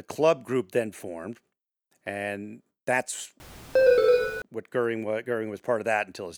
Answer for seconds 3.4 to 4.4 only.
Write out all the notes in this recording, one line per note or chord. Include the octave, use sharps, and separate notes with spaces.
C5
B4
A4
B4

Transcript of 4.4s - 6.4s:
what Gerwing was, Gerwing was part of that until his